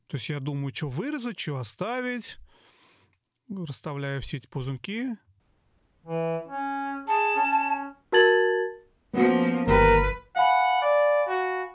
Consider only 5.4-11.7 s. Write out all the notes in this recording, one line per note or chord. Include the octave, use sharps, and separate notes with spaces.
E3
C#4
G#4 A5
C#4
F#4 A#4 A5 G#6 A6 F#7
F3 A#3 B3 C#4 F#4
G1 D#2 G4 A#4 B4
F5 F#5 G#5 B5
D5
F#4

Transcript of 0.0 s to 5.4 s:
То есть я думаю, что вырезать, что оставить. Расставляю все эти ползунки,